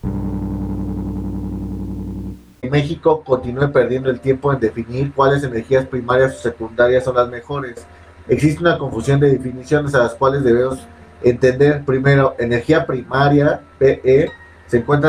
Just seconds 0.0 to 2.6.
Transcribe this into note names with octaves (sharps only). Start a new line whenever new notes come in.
B1 G2